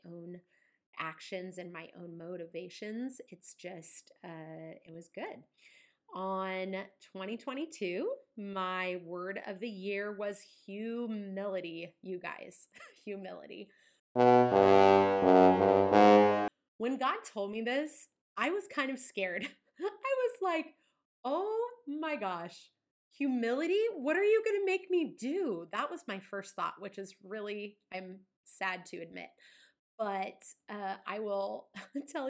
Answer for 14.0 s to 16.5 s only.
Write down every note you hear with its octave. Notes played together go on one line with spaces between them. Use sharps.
B2
G2
F#2
G2
G#2